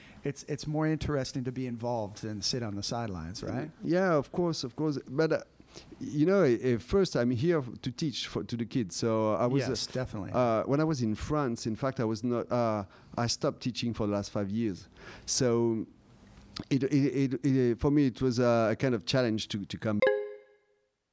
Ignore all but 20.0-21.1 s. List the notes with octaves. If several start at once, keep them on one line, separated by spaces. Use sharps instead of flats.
G#4 C5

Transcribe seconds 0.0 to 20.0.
it's it's more interesting to be involved than sit on the sidelines, right? Yeah, of course, of course. But uh, you know, uh, first I'm here to teach for, to the kids. So I was. uh, definitely. Uh, when I was in France, in fact, I was not. Uh, I stopped teaching for the last five years. So. It, it, it, it, for me, it was a, kind of challenge to, to come